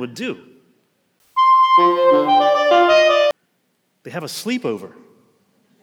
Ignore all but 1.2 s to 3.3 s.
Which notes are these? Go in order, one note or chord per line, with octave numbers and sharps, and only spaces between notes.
C6
C6
F3
C5
D3
G5
D5
D5
F4
D#5
D5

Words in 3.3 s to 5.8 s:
they have a sleepover.